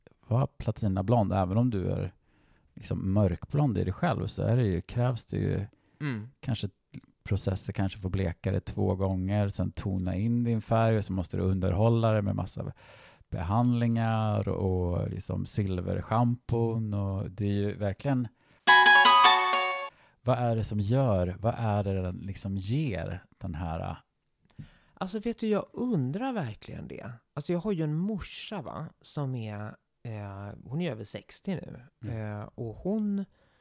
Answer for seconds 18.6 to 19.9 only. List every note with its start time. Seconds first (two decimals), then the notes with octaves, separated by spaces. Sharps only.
18.67 F#4 G#5 B5
18.86 G#5 B5
18.95 C#5
19.05 B5 D#6
19.24 F#4 A5 C#6
19.53 C#5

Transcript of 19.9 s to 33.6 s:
vad är det som gör, vad är det den liksom ger den här Alltså vet du, jag undrar verkligen det. Alltså jag har ju en morsa va, som är, eh, hon är över 60 nu. Mm. Eh, och hon